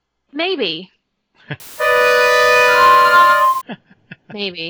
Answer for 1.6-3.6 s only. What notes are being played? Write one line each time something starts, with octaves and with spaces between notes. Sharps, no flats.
B4 D5 D#5
C6 F6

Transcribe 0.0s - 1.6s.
maybe.